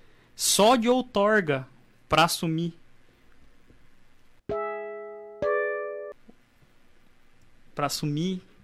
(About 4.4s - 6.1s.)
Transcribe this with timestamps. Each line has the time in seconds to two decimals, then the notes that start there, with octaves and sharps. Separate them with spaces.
4.49 G#4 E5
5.42 G#4 B4 D5 C#6